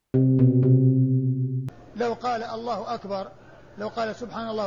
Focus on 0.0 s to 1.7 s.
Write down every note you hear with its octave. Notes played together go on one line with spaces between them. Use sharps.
C3
B2
C3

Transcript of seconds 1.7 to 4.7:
لو قال الله أكبر لو قال سبحان الله